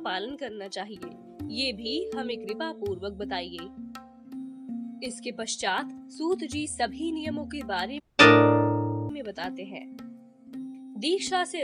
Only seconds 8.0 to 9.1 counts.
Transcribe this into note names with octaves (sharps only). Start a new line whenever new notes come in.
A2 D4 A#4 D5 D#5 A5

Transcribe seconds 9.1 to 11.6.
में बताते हैं। दीक्षा से